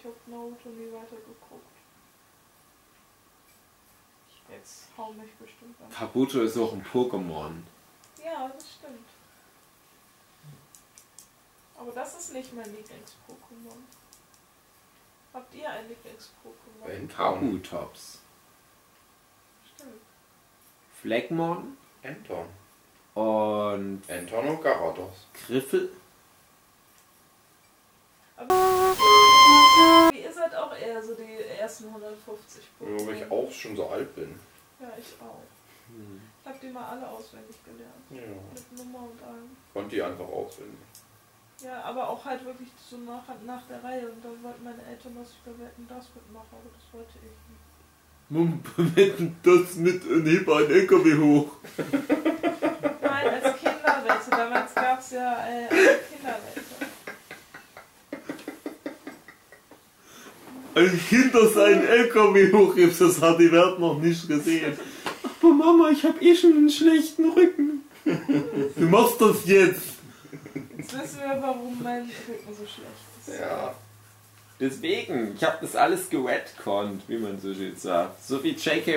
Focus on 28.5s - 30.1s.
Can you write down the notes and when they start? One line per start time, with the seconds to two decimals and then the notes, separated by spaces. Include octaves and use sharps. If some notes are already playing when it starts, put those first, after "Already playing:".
Already playing: F#4
29.02 G#4 A4 C6
29.46 D4
29.76 E4